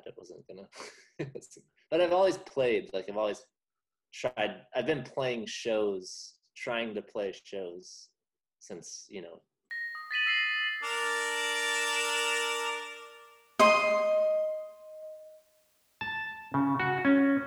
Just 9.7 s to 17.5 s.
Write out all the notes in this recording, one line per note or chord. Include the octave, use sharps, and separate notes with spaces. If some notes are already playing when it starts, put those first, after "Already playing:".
A#6
D#6
A6 B6 D#7 F#7
E6 A#6 C7 F#7
D4 A#4 D5
D#5 C6
A5
C#3
F#4
C#4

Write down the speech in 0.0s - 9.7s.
It wasn't gonna. but I've always played. Like I've always tried. I've been playing shows, trying to play shows since you know